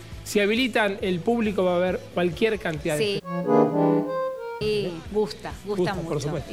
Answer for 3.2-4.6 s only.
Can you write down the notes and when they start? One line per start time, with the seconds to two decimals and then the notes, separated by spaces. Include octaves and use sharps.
3.24 F3 C#5
3.45 C3 D#3 A#3 D4 G#4 B4
3.70 E3 G3 G#3 D4
4.06 C5
4.36 A#4